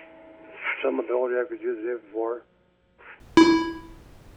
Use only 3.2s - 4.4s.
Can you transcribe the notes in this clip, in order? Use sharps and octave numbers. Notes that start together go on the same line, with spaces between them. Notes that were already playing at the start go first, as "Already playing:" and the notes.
E4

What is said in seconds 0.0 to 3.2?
some ability I could use the day before.